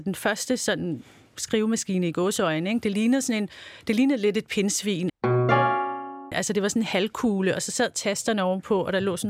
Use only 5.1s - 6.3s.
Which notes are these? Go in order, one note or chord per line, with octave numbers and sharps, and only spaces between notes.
B2
C#4 D5 F5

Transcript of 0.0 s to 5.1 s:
den første sådan skrivemaskine i gåseøjne. Ikke? Det, lignede sådan en, det lignede lidt et pindsvin.